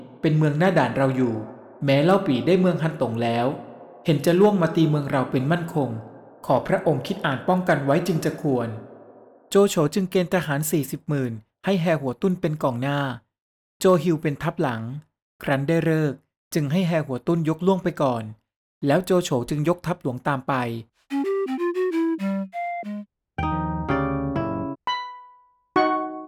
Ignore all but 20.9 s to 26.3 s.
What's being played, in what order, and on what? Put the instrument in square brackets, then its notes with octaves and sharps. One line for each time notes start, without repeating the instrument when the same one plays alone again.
[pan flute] C#4
G4
C4
F4
F#4
E4
G3
F5
G#3
[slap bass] D#2 [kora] D#4 G5
[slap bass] D#2 D#3 F3
[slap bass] D2 [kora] C#3 G4 D5
[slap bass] F#1 A#2 C#4 [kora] E4
[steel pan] B5
D#4 F#4 F#5 C#6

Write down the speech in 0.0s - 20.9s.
เป็นเมืองหน้าด่านเราอยู่แม้เล่าปีได้เมืองฮันตงแล้วเห็นจะล่วงมาตีเมืองเราเป็นมั่นคงขอพระองค์คิดอ่านป้องกันไว้จึงจะควรโจโฉจึงเกณฑ์ทหารสี่สิบหมื่นให้แฮหัวตุ้นเป็นกองหน้าโจฮิวเป็นทัพหลังครั้นได้เลิกจึงให้แฮหัวตุ้นยกล่วงไปก่อนแล้วโจโฉจึงยกทัพหลวงตามไป